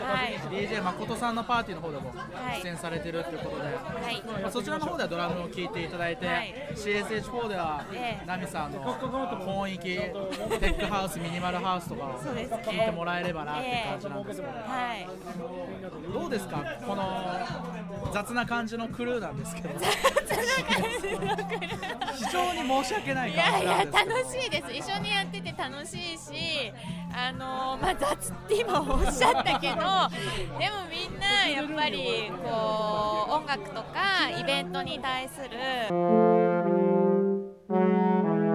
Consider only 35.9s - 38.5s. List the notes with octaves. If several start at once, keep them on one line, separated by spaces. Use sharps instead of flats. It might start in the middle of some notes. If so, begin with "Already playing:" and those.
Already playing: F3
A3
F3 G3
F#3 G#3
E3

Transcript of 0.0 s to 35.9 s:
い、DJ 誠さんのパーティーの方でもはい。出演されてるっていうことで、はい、まあ、そちらの方ではドラムを聴いていただいて、はい。CSH4 では、ええ。ナミさんの本域、テックハウス、ミニマルハウスとかを聴いてもらえればなっていう感じなんですけど、はい、どうですか、この雑な感じのクルーなんですけど、非常に申し訳ないいやいや感じなんですけど。楽しいです。一緒にやってて楽しいしあのまあ雑って今おっしゃったけどでもみんなやっぱりこう音楽とかイベントに対する